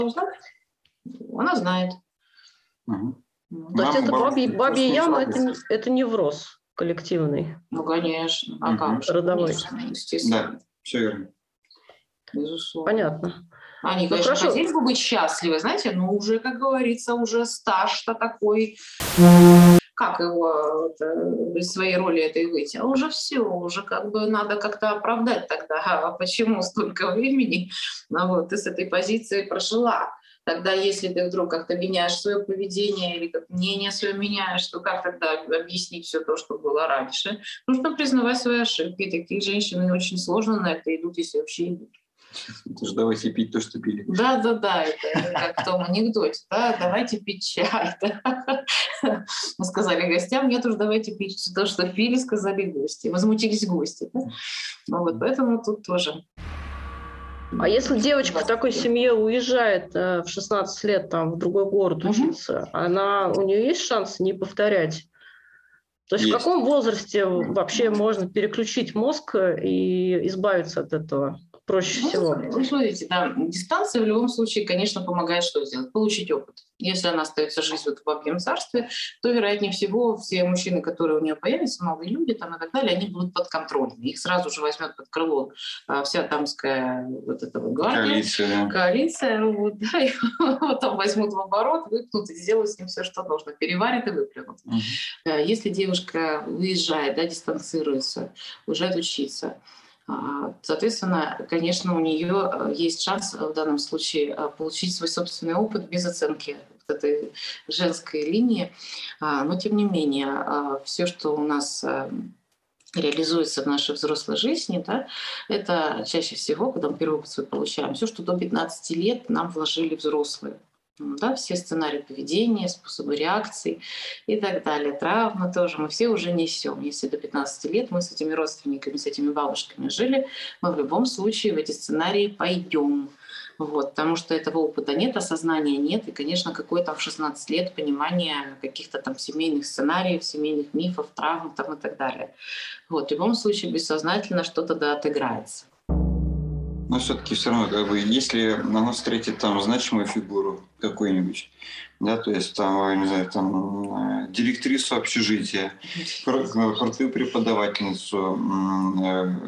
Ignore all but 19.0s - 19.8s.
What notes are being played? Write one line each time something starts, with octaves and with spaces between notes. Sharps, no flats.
F3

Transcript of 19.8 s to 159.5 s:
как его вот, из своей роли этой выйти? А уже все, уже как бы надо как-то оправдать тогда, а почему столько времени ну, вот, ты с этой позиции прожила. Тогда, если ты вдруг как-то меняешь свое поведение или как мнение свое меняешь, то как тогда объяснить все то, что было раньше? Нужно признавать свои ошибки. Такие женщины очень сложно на это идут, если вообще идут. Тоже давайте пить то, что пили. Да, да, да, это как в том анекдоте, да, давайте пить чай. Да. Мы сказали гостям, нет уж, давайте пить то, что пили, сказали гости. Возмутились гости. Да? Ну, вот поэтому тут тоже. А если девочка в такой семье уезжает э, в 16 лет там, в другой город учиться, угу. она, у нее есть шанс не повторять то есть, есть в каком возрасте вообще можно переключить мозг и избавиться от этого? Проще ну, всего. Вы смотрите, да, дистанция в любом случае, конечно, помогает что сделать? Получить опыт. Если она остается жить вот в объем царстве, то, вероятнее всего, все мужчины, которые у нее появятся, молодые люди там и так далее, они будут под контролем. Их сразу же возьмет под крыло а, вся тамская вот эта вот гвардия. Коалиция. Коалиция, вот, да, и потом возьмут в оборот, выпнут и сделают с ним все, что нужно. Переварят и выплюнут. Угу. Если девушка уезжает, да, дистанцируется, уезжает учиться, соответственно, конечно, у нее э, есть шанс в данном случае э, получить свой собственный опыт без оценки этой женской линии. А, но, тем не менее, а, все, что у нас э, реализуется в нашей взрослой жизни, да, это чаще всего, когда мы первый опыт свой получаем, все, что до 15 лет нам вложили взрослые да, все сценарии поведения, способы реакций и так далее. Травмы тоже мы все уже несем. Если до 15 лет мы с этими родственниками, с этими бабушками жили, мы в любом случае в эти сценарии пойдем. Вот, потому что этого опыта нет, осознания нет, и, конечно, какое там в 16 лет понимание каких-то там семейных сценариев, семейных мифов, травм там и так далее. Вот, в любом случае бессознательно что-то да отыграется. Но все-таки все равно, как бы, если нас встретит там значимую фигуру какую-нибудь, да, то есть там, не знаю, там э, директрису общежития, крутую преподавательницу, э,